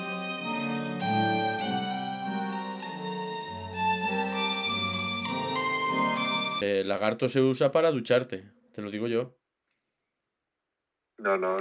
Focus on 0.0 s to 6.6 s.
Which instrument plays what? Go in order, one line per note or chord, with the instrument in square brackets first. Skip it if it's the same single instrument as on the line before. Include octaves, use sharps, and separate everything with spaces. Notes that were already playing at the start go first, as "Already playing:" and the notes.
Already playing: [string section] F#3 C4 G4 [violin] D#5
[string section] D3 F#3 A#3 D#4
[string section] A2 F#3 A3 D4 [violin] G5
[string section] C3 G3 C4 [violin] F#5
[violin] G5
[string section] G3 C4 F#4 A#4
[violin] A#5
[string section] D#3 F#3 A3 [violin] A#5
[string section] F#2 F#3 A3
[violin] A5
[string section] G3 C4 G4 A#4
[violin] D6
[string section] G2 F#3 A#3
[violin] D6
[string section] C3 D#3 A3 C4 [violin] A#5
[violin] C6
[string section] C3 D#3 G3 A#3 D#4
[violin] D6